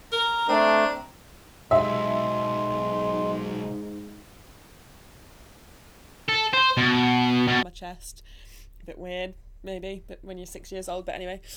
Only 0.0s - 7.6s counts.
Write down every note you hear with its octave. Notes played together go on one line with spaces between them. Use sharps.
A#4 A#5
A3 C4 D4
B1 G#2 G#3 E5 C6
A4
C5
B2
B2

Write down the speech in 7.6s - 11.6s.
my chest. A bit weird maybe but when you're six years old but anyway